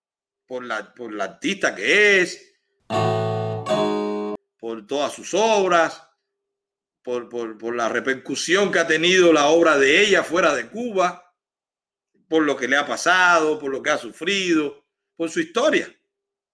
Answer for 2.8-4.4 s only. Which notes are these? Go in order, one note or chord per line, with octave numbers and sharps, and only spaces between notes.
A2 E3 B3 F#4
G#3 D#4 F#4 C#5